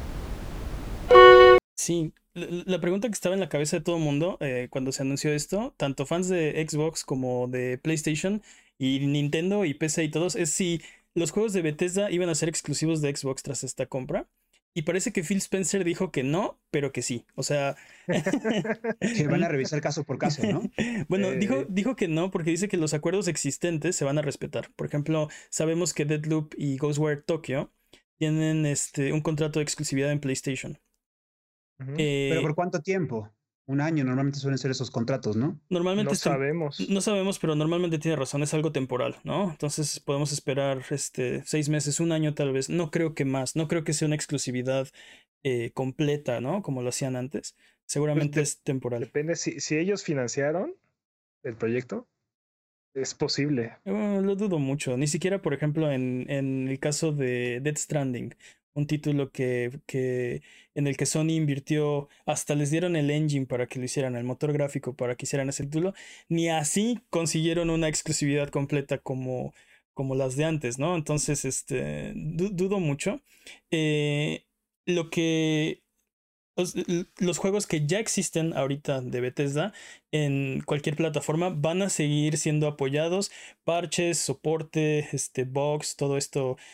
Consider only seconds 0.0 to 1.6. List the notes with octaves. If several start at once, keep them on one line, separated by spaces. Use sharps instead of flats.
F#4 B4 C#6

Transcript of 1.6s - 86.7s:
Sí, la pregunta que estaba en la cabeza de todo el mundo eh, cuando se anunció esto, tanto fans de Xbox como de PlayStation y Nintendo y PC y todos, es si los juegos de Bethesda iban a ser exclusivos de Xbox tras esta compra. Y parece que Phil Spencer dijo que no, pero que sí. O sea. que van a revisar caso por caso, ¿no? bueno, eh, dijo, dijo que no, porque dice que los acuerdos existentes se van a respetar. Por ejemplo, sabemos que Deadloop y Ghostwire Tokyo tienen este, un contrato de exclusividad en PlayStation. Eh, ¿Pero por cuánto tiempo? Un año, normalmente suelen ser esos contratos, ¿no? Normalmente no sabemos. No sabemos, pero normalmente tiene razón, es algo temporal, ¿no? Entonces podemos esperar este, seis meses, un año tal vez. No creo que más, no creo que sea una exclusividad eh, completa, ¿no? Como lo hacían antes. Seguramente pues es temporal. Depende, si, si ellos financiaron el proyecto, es posible. lo dudo mucho. Ni siquiera, por ejemplo, en, en el caso de Dead Stranding un título que, que, en el que Sony invirtió, hasta les dieron el engine para que lo hicieran, el motor gráfico para que hicieran ese título, ni así consiguieron una exclusividad completa como, como las de antes, ¿no? Entonces, este, dudo mucho. Eh, lo que... Los, juegos que ya existen ahorita de Bethesda en cualquier plataforma van a seguir siendo apoyados. Parches, soporte, este, box, todo esto